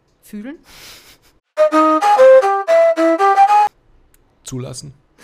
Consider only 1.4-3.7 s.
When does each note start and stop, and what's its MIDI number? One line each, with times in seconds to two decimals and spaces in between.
1.57 1.66 75
1.71 1.97 63
2.01 2.14 80
2.18 2.38 72
2.42 2.61 67
2.67 2.90 76
2.97 3.14 64
3.18 3.34 67
3.36 3.43 79
3.47 3.62 80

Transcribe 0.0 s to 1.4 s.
fühlen.